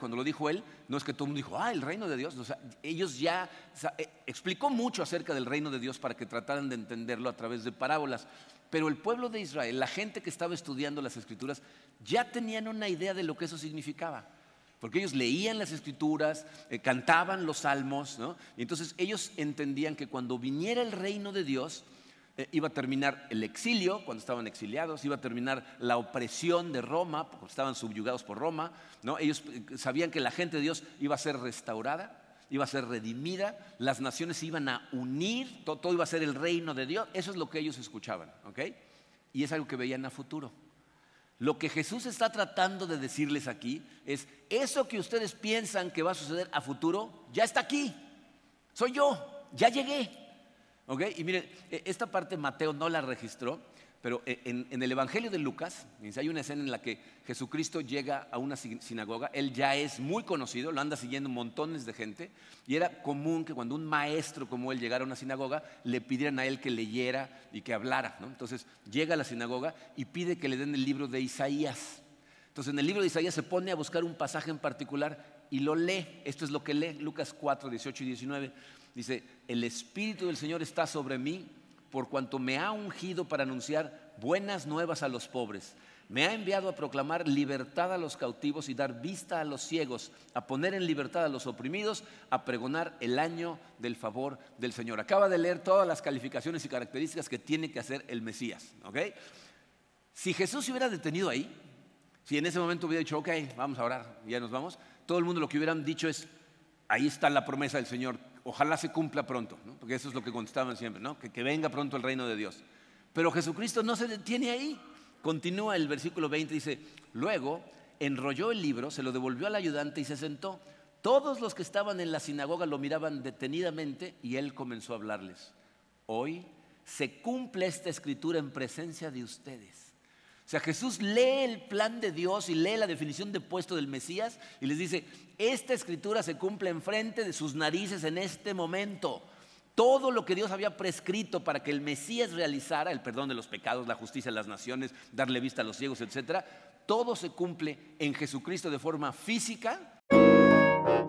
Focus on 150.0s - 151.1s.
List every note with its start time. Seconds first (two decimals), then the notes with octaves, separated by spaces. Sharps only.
150.11 G#1 B3 E4 A#4 C#5
150.51 F#2 D#3 A#5
150.84 D2 A#2